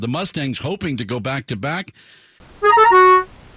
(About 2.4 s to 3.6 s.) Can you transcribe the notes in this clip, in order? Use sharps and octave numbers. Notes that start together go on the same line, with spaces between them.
G#4
A#5
A4
A#5
F#4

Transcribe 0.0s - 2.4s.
The Mustangs hoping to go back to back.